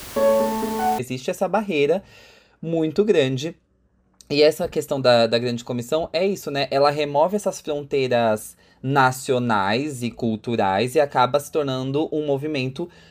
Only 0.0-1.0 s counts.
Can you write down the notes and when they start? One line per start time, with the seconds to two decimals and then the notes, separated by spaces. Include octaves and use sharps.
0.16 A3 C#5
0.40 A3
0.62 A3
0.79 F#5